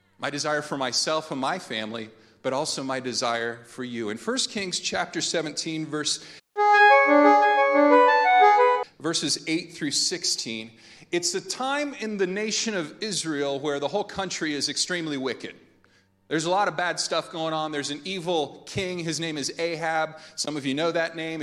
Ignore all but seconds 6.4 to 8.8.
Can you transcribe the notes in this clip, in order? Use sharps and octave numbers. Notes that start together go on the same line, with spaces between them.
G#4
G#5
C#5
D4
G#4
G#5
C#5
D4
B4
A5
F#5
G#4
B4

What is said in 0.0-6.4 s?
my desire for myself and my family, but also my desire for you. In 1 Kings chapter 17, verse,